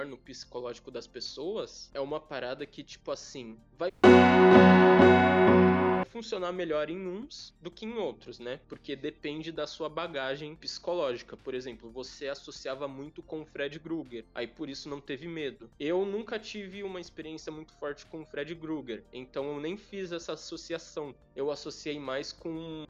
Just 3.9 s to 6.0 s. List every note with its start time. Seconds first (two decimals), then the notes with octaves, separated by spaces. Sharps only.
4.04 F#2 F#3 B3 F#4
4.51 F#2 F#3 B3 F#4
4.99 F#2 F#3 B3 F#4
5.47 F#2 F#3 B3 F#4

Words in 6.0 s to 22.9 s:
funcionar melhor em uns do que em outros, né? Porque depende da sua bagagem psicológica. Por exemplo, você associava muito com o Fred Krueger, aí por isso não teve medo. Eu nunca tive uma experiência muito forte com o Fred Krueger, então eu nem fiz essa associação. Eu associei mais com